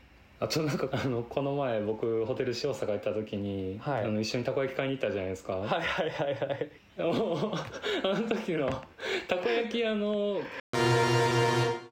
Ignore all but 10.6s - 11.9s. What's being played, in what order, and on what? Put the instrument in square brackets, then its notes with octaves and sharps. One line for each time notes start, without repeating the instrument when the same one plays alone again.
[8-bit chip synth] B2 F4 A#4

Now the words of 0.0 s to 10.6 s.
あとなんかあのこの前僕ホテル塩坂行った時に、はい。あの一緒にたこ焼き買いに行ったじゃないですか、はいはいはいはい。あの時のたこ焼き屋の